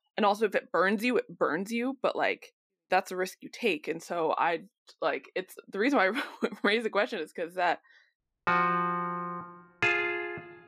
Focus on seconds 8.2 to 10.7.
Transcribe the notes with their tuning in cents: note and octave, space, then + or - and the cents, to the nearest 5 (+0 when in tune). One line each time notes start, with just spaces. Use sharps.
F3 +0 F#4 +0
F4 +0 G#4 +0 A5 +0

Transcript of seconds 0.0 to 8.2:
and also if it burns you it burns you but like that's a risk you take. And so i like it's the reason why i raise the question is because that